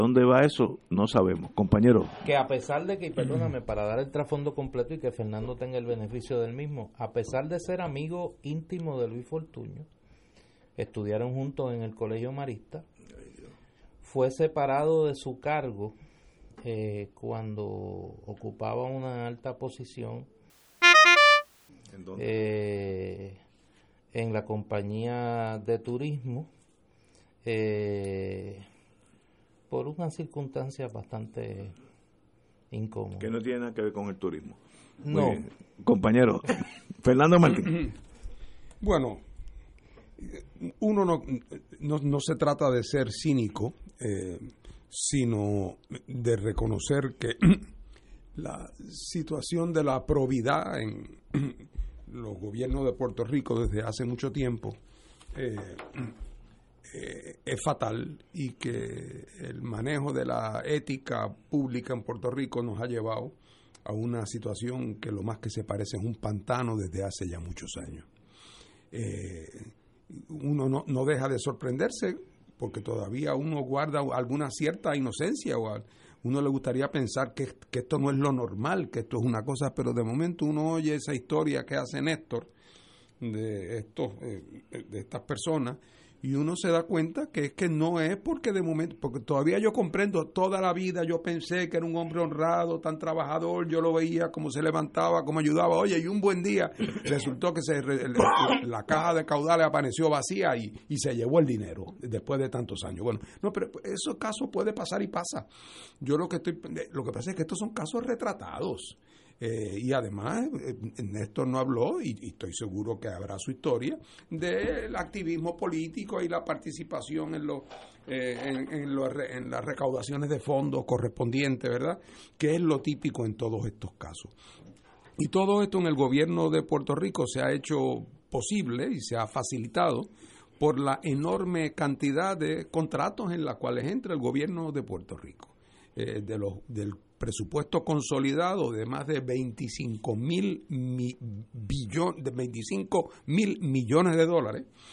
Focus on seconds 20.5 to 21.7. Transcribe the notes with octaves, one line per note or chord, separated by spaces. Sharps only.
F4
D#5
F4
D5